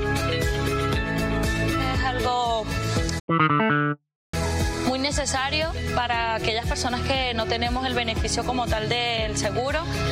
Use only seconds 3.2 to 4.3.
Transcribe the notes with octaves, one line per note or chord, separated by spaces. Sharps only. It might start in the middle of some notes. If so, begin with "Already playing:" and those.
E3
D#3
D3
A3
D3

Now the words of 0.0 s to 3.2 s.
Es algo